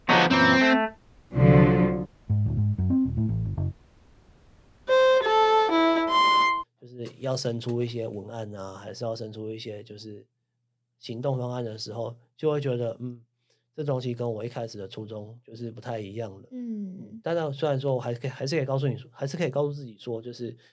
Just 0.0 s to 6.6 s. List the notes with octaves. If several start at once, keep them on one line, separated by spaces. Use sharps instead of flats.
D3 F3 F#3 B3 D#4
F#2 A#2 E3 C4
A3
C2 D3 F3 F#3
G#2
D1
G#2
F#2
C4
D#1
A2
A1
G1
F#1
C5
A4
E4
C6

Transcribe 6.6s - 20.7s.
就是要生出一些文案啊，还是要生出一些就是行动方案的时候，就会觉得嗯，这东西跟我一开始的初衷就是不太一样的。嗯，但是虽然说我还可以，还是可以告诉你说，还是可以告诉自己说，就是